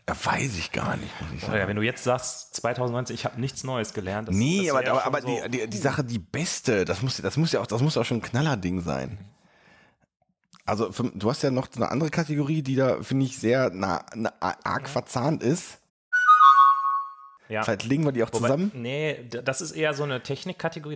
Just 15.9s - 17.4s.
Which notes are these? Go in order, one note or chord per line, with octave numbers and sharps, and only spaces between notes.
F#6
D#6
C#6